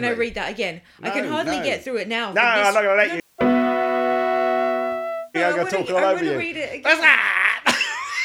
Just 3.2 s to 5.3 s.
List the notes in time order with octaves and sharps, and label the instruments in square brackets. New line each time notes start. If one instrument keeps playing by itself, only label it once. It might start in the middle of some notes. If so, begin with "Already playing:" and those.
[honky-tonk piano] B3 [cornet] F#4 [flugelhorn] E5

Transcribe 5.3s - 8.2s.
no, I'm gonna talk all I over you. read it again.